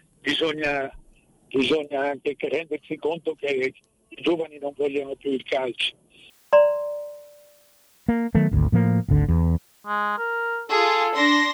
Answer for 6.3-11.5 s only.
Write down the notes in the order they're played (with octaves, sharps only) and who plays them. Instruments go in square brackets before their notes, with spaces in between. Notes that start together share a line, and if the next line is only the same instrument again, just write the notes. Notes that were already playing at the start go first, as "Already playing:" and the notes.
[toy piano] D5 A#5 C6
[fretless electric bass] A#3
D#3 F#3 A3 B3
G#1 D2
A2 F3 A#3
G#1 D2 D3
E2
[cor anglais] G#3
A#4
[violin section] F4 G#4 [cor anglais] A4
[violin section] D4 C6 A#6